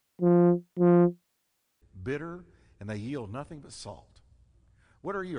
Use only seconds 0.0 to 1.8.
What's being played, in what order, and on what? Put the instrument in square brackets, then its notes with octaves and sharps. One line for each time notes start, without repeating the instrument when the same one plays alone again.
[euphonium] F3
F3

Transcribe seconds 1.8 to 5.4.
bitter, and they yield nothing but salt. What are you?